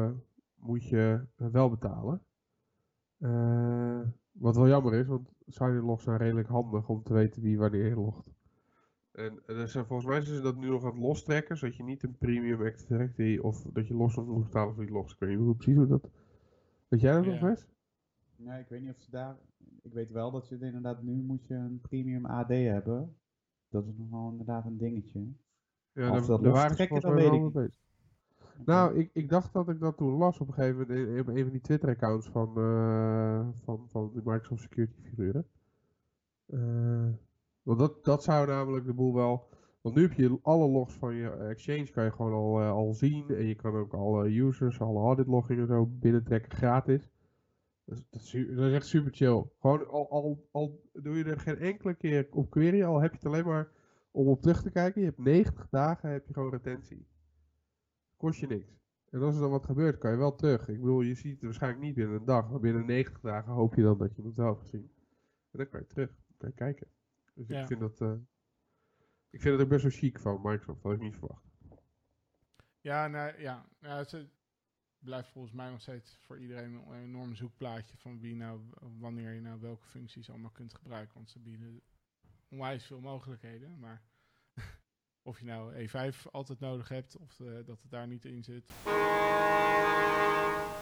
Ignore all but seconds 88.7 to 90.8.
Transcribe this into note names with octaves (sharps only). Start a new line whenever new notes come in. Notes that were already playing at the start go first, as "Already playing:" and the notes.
E2 D#3 G#3